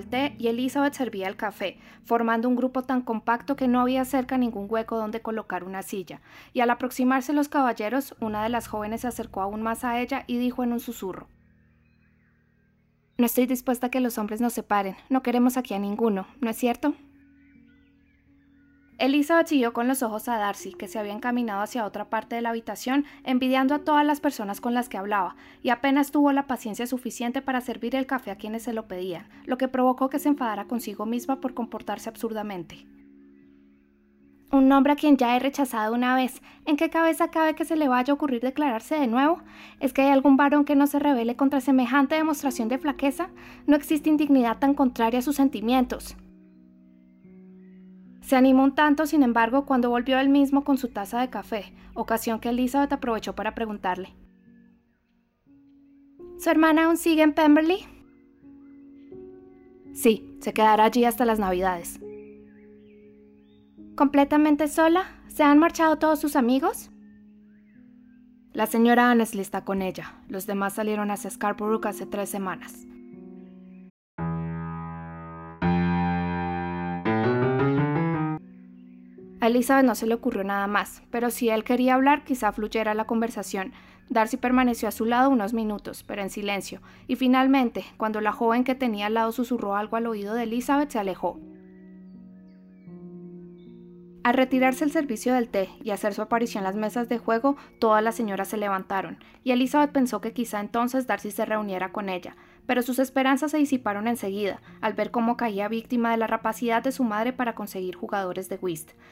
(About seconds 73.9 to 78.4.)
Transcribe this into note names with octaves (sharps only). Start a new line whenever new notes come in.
E2
F2
A2
B2
B2
C3
C#3
D3
E3
D#3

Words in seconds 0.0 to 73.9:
el té y Elizabeth servía el café, formando un grupo tan compacto que no había cerca ningún hueco donde colocar una silla, y al aproximarse los caballeros, una de las jóvenes se acercó aún más a ella y dijo en un susurro no estoy dispuesta a que los hombres nos separen. No queremos aquí a ninguno, ¿no es cierto? Elizabeth siguió con los ojos a Darcy, que se había encaminado hacia otra parte de la habitación, envidiando a todas las personas con las que hablaba, y apenas tuvo la paciencia suficiente para servir el café a quienes se lo pedían, lo que provocó que se enfadara consigo misma por comportarse absurdamente. Un hombre a quien ya he rechazado una vez. ¿En qué cabeza cabe que se le vaya a ocurrir declararse de nuevo? ¿Es que hay algún varón que no se revele contra semejante demostración de flaqueza? No existe indignidad tan contraria a sus sentimientos. Se animó un tanto, sin embargo, cuando volvió él mismo con su taza de café, ocasión que Elizabeth aprovechó para preguntarle. ¿Su hermana aún sigue en Pemberley? Sí, se quedará allí hasta las Navidades. ¿Completamente sola? ¿Se han marchado todos sus amigos? La señora Annesley está con ella. Los demás salieron hacia Scarborough hace tres semanas.